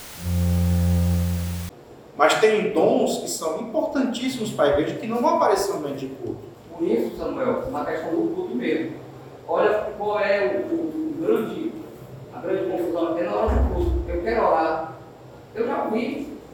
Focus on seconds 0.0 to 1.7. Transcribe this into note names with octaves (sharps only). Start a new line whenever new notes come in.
F2